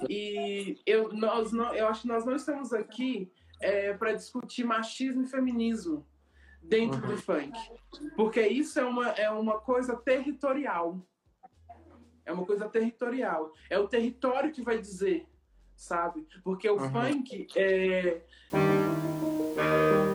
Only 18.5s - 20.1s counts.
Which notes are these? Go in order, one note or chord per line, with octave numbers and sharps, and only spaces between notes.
G2 D#3 G3
D#3
E4
D#4
D#4
A#4
D#2 D#3 G4
B4
G3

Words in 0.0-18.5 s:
E eu, nós não, eu acho que nós não estamos aqui para discutir machismo e feminismo dentro Uhum. do funk, porque isso é uma, é uma coisa territorial. É uma coisa territorial. É o território que vai dizer, sabe? Porque o Uhum. funk é